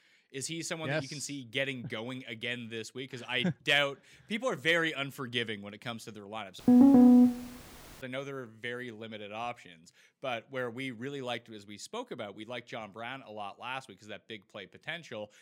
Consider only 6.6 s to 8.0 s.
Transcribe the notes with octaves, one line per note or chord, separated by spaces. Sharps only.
B3
C#4
B3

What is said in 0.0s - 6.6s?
Is he someone that you can see getting going again this week? Because I doubt people are very unforgiving when it comes to their lineups.